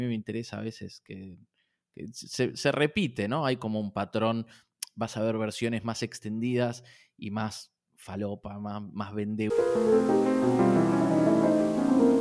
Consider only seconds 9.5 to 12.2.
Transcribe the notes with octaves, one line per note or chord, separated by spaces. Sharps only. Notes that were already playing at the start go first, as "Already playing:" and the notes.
Already playing: G#4 A#4
F4 B4
A3 A#4
A4
C4
A4
D#4 G4
C4
B2 F#4
G3 F4
E3 E4
C#4
E4
E3 D#4
A3 E4
D#4 C5
G4
B3 C#4
C4
E4
A#3